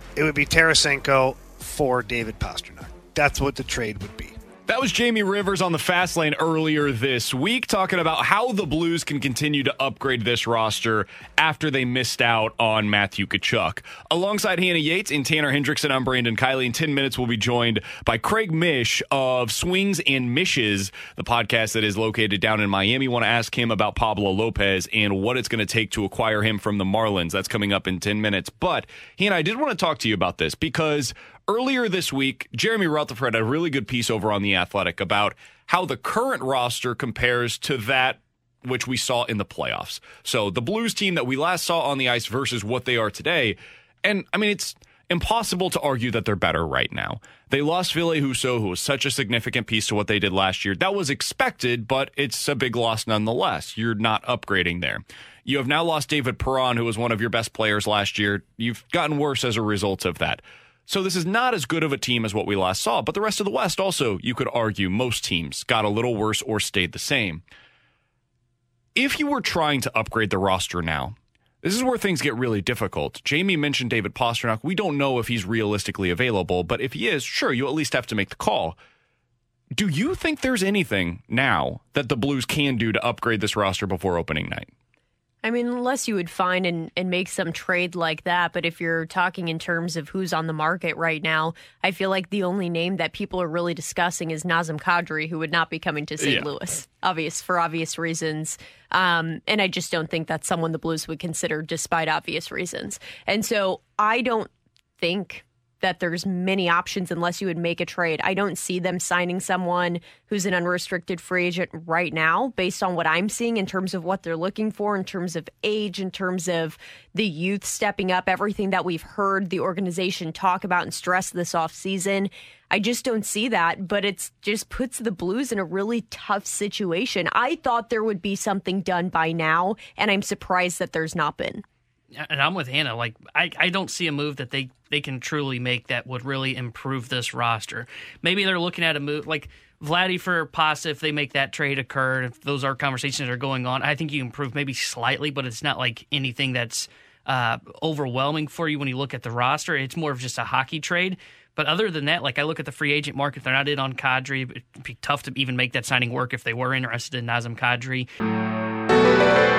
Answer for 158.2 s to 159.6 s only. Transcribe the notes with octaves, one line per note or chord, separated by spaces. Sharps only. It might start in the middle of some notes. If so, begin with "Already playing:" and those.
Already playing: A2 F#3 A3
E2 B2 F#3 A3 F#4 A4
G4 B4
B4 D5
D5
A4 C5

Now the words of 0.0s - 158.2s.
It would be Tarasenko for David Pastrnak. That's what the trade would be. That was Jamie Rivers on the fast lane earlier this week, talking about how the Blues can continue to upgrade this roster after they missed out on Matthew Tkachuk. Alongside Hannah Yates and Tanner Hendrickson, I'm Brandon Kiley. In 10 minutes, we'll be joined by Craig Mish of Swings and Mishes, the podcast that is located down in Miami. Want to ask him about Pablo Lopez and what it's going to take to acquire him from the Marlins. That's coming up in 10 minutes. But, Hannah, I did want to talk to you about this because earlier this week, Jeremy Rutherford had a really good piece over on The Athletic about how the current roster compares to that which we saw in the playoffs. So the Blues team that we last saw on the ice versus what they are today. And I mean, it's impossible to argue that they're better right now. They lost Ville Husso, who was such a significant piece to what they did last year. That was expected, but it's a big loss nonetheless. You're not upgrading there. You have now lost David Perron, who was one of your best players last year. You've gotten worse as a result of that. So this is not as good of a team as what we last saw, but the rest of the West also, you could argue, most teams got a little worse or stayed the same. If you were trying to upgrade the roster now, this is where things get really difficult. Jamie mentioned David Pastrnak. We don't know if he's realistically available, but if he is, sure, you at least have to make the call. Do you think there's anything now that the Blues can do to upgrade this roster before opening night? I mean, unless you would find and, and make some trade like that. But if you're talking in terms of who's on the market right now, I feel like the only name that people are really discussing is Nazem Kadri, who would not be coming to St. Yeah. Louis, obvious for obvious reasons. Um, and I just don't think that's someone the Blues would consider, despite obvious reasons. And so I don't think that there's many options unless you would make a trade. I don't see them signing someone who's an unrestricted free agent right now based on what I'm seeing in terms of what they're looking for in terms of age in terms of the youth stepping up everything that we've heard the organization talk about and stress this off season. I just don't see that, but it just puts the Blues in a really tough situation. I thought there would be something done by now and I'm surprised that there's not been. And I'm with Hannah. Like I, I don't see a move that they they can truly make that would really improve this roster. Maybe they're looking at a move like Vladdy for Pasta if they make that trade occur. If those are conversations that are going on, I think you improve maybe slightly, but it's not like anything that's uh, overwhelming for you when you look at the roster. It's more of just a hockey trade. But other than that, like I look at the free agent market, they're not in on Kadri. It'd be tough to even make that signing work if they were interested in Nazem Kadri.